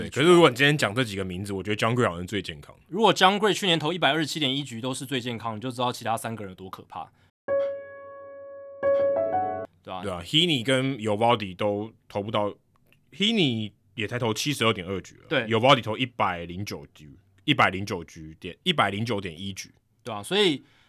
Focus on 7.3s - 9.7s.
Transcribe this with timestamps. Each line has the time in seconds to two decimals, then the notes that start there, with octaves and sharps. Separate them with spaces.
7.48 C#5
8.83 C#5
8.99 C#5
9.16 E5
9.33 F#5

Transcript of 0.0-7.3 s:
对，可是如果你今天讲这几个名字，我觉得 John Gray 好像最健康。如果 John Gray 去年投一百二十七点一局都是最健康，你就知道其他三个人有多可怕，